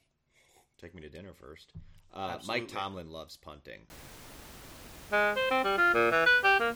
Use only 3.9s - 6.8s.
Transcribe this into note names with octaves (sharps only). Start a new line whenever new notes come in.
G#3
C5
C4
G3
F4
A#2
E3
B4
G4
A#3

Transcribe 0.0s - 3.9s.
Take me to dinner first. Uh, Mike Tomlin loves punting.